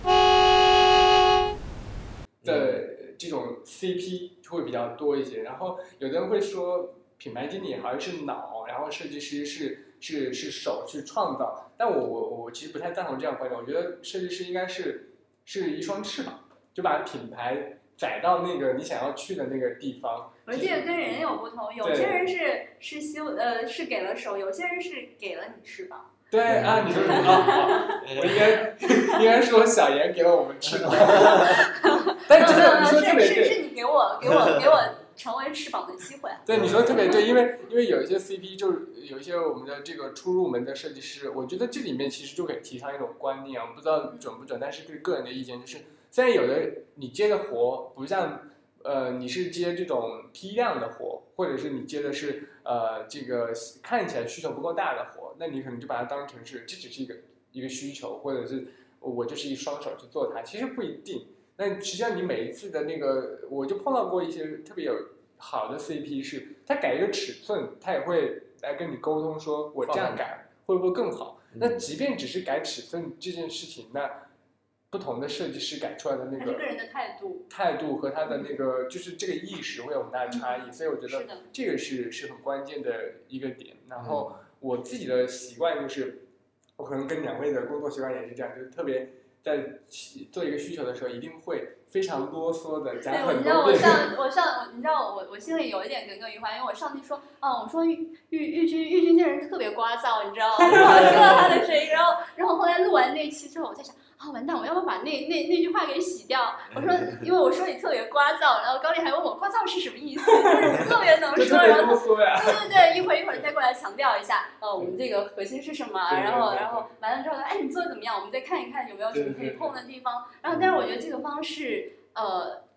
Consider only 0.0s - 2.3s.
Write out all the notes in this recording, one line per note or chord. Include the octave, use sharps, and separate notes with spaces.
F#4 G#4